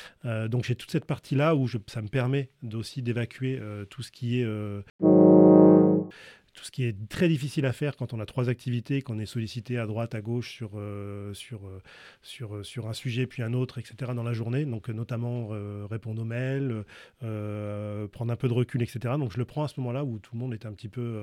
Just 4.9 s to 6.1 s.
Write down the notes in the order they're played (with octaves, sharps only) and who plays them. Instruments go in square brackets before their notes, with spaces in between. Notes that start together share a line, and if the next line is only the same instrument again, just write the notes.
[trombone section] G#2 D#3 F#3